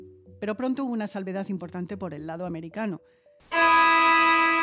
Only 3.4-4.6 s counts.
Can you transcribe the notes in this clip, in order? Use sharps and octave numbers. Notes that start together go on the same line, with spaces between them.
E4 D#6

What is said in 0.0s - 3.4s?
Pero pronto hubo una salvedad importante por el lado americano,